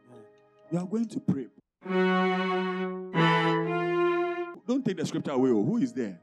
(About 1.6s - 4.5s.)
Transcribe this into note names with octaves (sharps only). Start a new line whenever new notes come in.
F#3 F#4
E3 A4 B5
F4